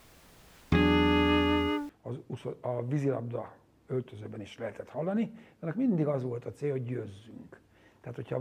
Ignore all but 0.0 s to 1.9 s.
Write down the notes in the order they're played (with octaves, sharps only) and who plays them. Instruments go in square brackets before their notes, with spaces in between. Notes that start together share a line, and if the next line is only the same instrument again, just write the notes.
[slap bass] E2 F#3 [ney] D4 [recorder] G#4